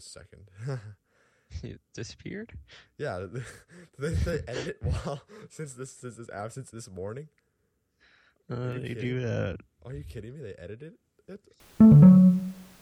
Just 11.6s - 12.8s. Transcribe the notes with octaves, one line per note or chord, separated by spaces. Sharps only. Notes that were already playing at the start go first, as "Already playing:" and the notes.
A3
D3
F#3